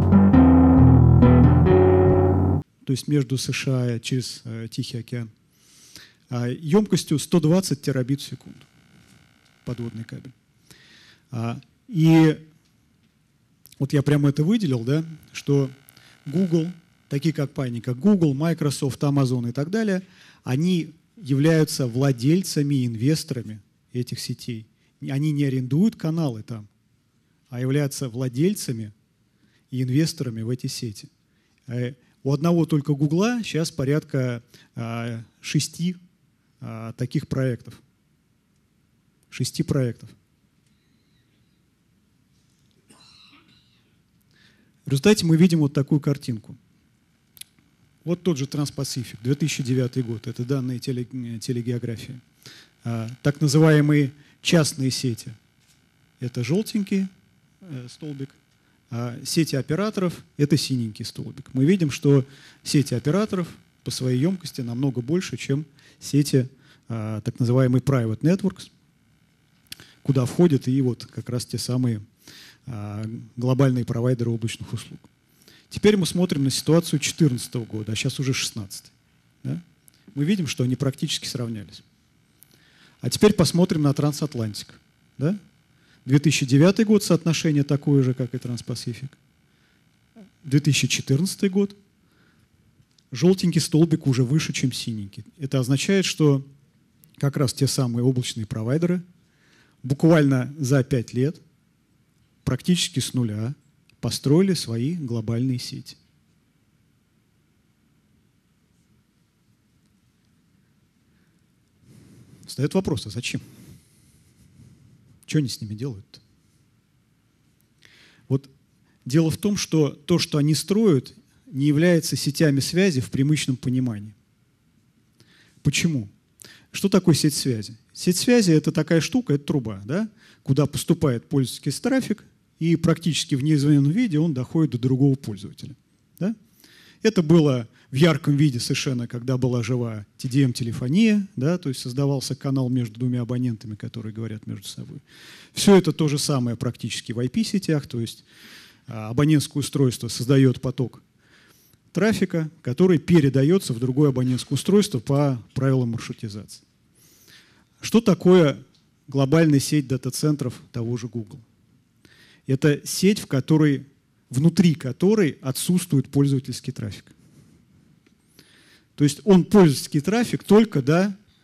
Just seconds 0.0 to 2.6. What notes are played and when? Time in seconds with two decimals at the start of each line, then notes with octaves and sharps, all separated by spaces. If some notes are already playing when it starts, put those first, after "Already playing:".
Already playing: F#2 D3
0.12 G3
0.33 E2 D3 C4
0.78 E2 B2
1.22 E2 B2 B3
1.44 D3
1.66 F#2 D3 F#3
2.09 F#2 D3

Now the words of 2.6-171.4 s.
то есть между США через э, Тихий океан, э, емкостью 120 терабит в секунду подводный кабель. А, и вот я прямо это выделил, да, что Google, такие компании, как Google, Microsoft, Amazon и так далее, они являются владельцами, инвесторами этих сетей. Они не арендуют каналы там, а являются владельцами и инвесторами в эти сети. Э, у одного только Гугла сейчас порядка а, шести а, таких проектов шести проектов. В результате мы видим вот такую картинку. Вот тот же Транспасифик, 2009 год, это данные теле, телегеографии. А, так называемые частные сети, это желтенький э, столбик, а сети операторов– это синенький столбик. Мы видим, что сети операторов по своей емкости намного больше, чем сети а, так называемые private networks, куда входят и вот как раз те самые а, глобальные провайдеры облачных услуг. Теперь мы смотрим на ситуацию 2014 года, а сейчас уже 2016. Да? Мы видим, что они практически сравнялись. А теперь посмотрим на трансатлантик. Да? 2009 год соотношение такое же, как и Транспасифик. 2014 год желтенький столбик уже выше, чем синенький. Это означает, что как раз те самые облачные провайдеры– буквально за пять лет практически с нуля построили свои глобальные сети. Встает вопрос, а зачем? Что они с ними делают? Вот дело в том, что то, что они строят, не является сетями связи в привычном понимании. Почему? Что такое сеть связи? Сеть связи– это такая штука, это труба, да, куда поступает пользовательский трафик, и практически в неизмененном виде он доходит до другого пользователя. Да? Это было в ярком виде совершенно, когда была жива TDM-телефония, да, то есть создавался канал между двумя абонентами, которые говорят между собой. Все это то же самое практически в IP-сетях, то есть а, абонентское устройство создает поток трафика, который передается в другое абонентское устройство по правилам маршрутизации. Что такое глобальная сеть дата-центров того же Google? Это сеть, в которой, внутри которой отсутствует пользовательский трафик. То есть он пользовательский трафик только до